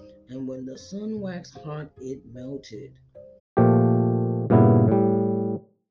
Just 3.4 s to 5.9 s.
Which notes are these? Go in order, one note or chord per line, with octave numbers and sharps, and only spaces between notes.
A#2 F3 A3 G4
G2 A#2 C#3 B3 E4
A2 G3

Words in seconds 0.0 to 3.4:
And when the sun waxed hot, it melted.